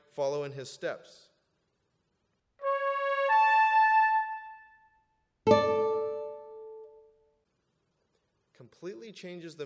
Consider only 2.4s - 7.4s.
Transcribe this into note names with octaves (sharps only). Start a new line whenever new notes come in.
C#5
A5
A4 D5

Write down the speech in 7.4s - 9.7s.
completely changes the